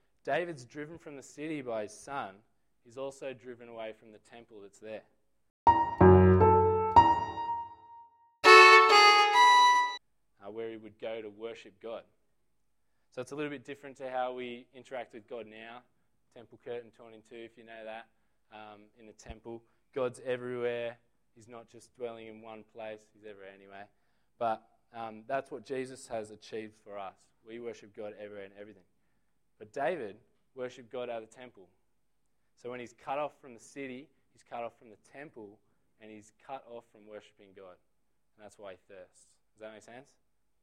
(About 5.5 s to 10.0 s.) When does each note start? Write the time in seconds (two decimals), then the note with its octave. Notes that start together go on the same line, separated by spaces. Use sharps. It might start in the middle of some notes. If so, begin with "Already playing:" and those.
5.67 A#5
6.01 F#2
6.40 A4
6.96 A#5
8.44 F#4 A4
8.89 G#4
9.34 B5